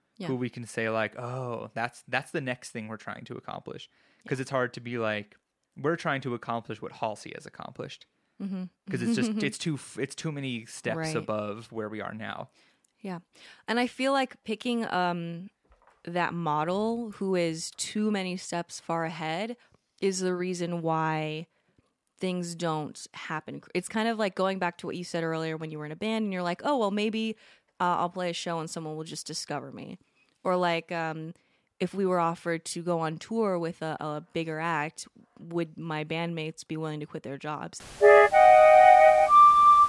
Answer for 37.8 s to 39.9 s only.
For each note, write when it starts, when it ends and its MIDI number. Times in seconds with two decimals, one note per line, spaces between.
38.01 38.25 68
38.01 38.25 74
38.01 38.25 76
38.32 39.25 75
38.32 39.25 78
38.32 39.25 79
39.28 39.83 86